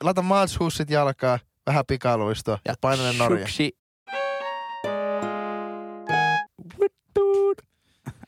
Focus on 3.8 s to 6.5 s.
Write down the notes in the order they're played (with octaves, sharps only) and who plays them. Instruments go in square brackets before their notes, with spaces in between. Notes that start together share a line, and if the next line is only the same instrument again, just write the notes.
[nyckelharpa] C#5 G5
A#5
[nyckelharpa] G#3 [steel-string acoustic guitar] D5
[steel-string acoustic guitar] F4
[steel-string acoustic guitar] D#3 F#5 [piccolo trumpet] G#5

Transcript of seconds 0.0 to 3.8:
laita maatshussit jalkaa, vähän pikaluistoa ja paina ne Norja.